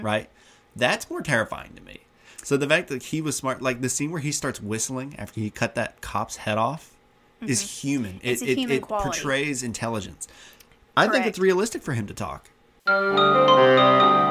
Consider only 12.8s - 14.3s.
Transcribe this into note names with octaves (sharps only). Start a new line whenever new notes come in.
G3 F6
D2
D#6
C4
C6
C3
G3 D#6
D2 D#6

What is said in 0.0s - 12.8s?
Right? That's more terrifying to me. So the fact that he was smart, like the scene where he starts whistling after he cut that cop's head off, is mm-hmm. human. It's it a it, human it quality. portrays intelligence. I think it's realistic for him to talk.